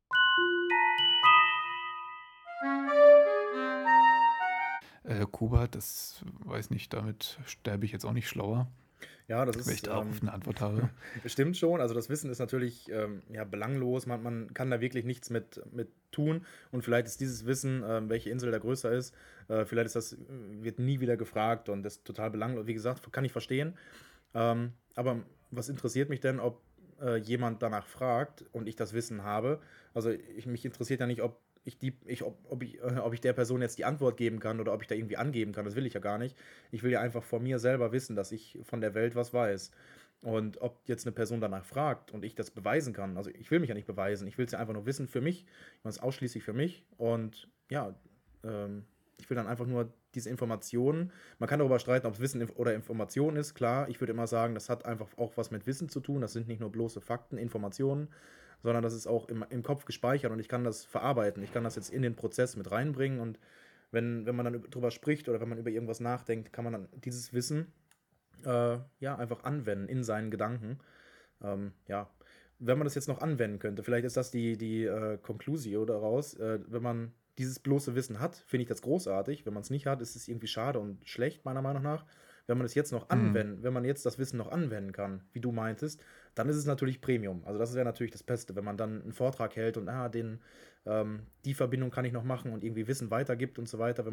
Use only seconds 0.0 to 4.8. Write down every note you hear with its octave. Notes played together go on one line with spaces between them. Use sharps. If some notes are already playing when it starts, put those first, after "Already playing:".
C6 F#6 F#7
F4
A5 A#5 A#6 B6 D#7
F#7
B5 D#6 B6 D#7 E7 G7
A#6
F5
C#4
D5
G#4
C4
A#5
F#5
G5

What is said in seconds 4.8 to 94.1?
äh, Kuba, das weiß nicht, damit sterbe ich jetzt auch nicht schlauer. Ja, das ist. Wenn ich darauf ähm, eine Antwort habe. Stimmt schon. Also das Wissen ist natürlich ähm, ja, belanglos. Man, man kann da wirklich nichts mit, mit tun. Und vielleicht ist dieses Wissen, ähm, welche Insel da größer ist, äh, vielleicht ist das, wird nie wieder gefragt und das ist total belanglos. Wie gesagt, kann ich verstehen. Ähm, aber was interessiert mich denn, ob äh, jemand danach fragt und ich das Wissen habe? Also ich, mich interessiert ja nicht, ob ich die, ich, ob, ob, ich, äh, ob ich der Person jetzt die Antwort geben kann oder ob ich da irgendwie angeben kann. Das will ich ja gar nicht. Ich will ja einfach von mir selber wissen, dass ich von der Welt was weiß. Und ob jetzt eine Person danach fragt und ich das beweisen kann, also ich will mich ja nicht beweisen, ich will es ja einfach nur wissen für mich, ich mache es ausschließlich für mich und ja, ähm, ich will dann einfach nur diese Informationen, man kann darüber streiten, ob es Wissen oder Information ist, klar, ich würde immer sagen, das hat einfach auch was mit Wissen zu tun, das sind nicht nur bloße Fakten, Informationen, sondern das ist auch im, im Kopf gespeichert und ich kann das verarbeiten. Ich kann das jetzt in den Prozess mit reinbringen und wenn, wenn man dann drüber spricht oder wenn man über irgendwas nachdenkt, kann man dann dieses Wissen äh, ja einfach anwenden in seinen Gedanken. Ähm, ja, wenn man das jetzt noch anwenden könnte, vielleicht ist das die, die äh, Konklusio daraus, äh, wenn man dieses bloße Wissen hat, finde ich das großartig. Wenn man es nicht hat, ist es irgendwie schade und schlecht, meiner Meinung nach. Wenn man es jetzt noch mhm. anwenden, mhm. wenn man jetzt das Wissen noch anwenden kann, wie du meintest, dann ist es natürlich Premium. Also das wäre natürlich das Beste, wenn man dann einen Vortrag hält und ah, den, ähm, die Verbindung kann ich noch machen und irgendwie Wissen weitergibt und so weiter, wenn